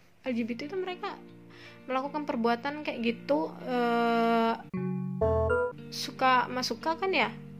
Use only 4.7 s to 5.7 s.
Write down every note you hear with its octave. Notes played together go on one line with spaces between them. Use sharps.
C#3 F#3
E2 B2 A3 C4
B3 F6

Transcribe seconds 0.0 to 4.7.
LGBT itu mereka melakukan perbuatan kayak gitu uh,